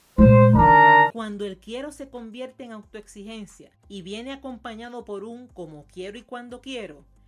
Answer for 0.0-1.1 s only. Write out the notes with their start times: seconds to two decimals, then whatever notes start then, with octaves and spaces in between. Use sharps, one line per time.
0.18 A#2 G#3 C5
0.54 D3 D#3 D4 A#4 A#5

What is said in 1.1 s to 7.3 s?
cuando el quiero se convierte en autoexigencia y viene acompañado por un como quiero y cuando quiero,